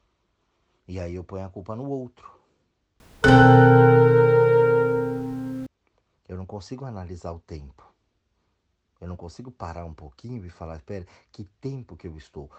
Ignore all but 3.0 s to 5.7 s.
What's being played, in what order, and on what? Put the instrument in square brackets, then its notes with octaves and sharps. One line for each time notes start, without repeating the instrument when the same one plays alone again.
[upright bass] B2 D#3 [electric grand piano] C4 F#6 [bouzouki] A4 G5 [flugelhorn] A#4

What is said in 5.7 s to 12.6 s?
Eu não consigo analisar o tempo. Eu não consigo parar um pouquinho e falar, espera, que tempo que eu estou?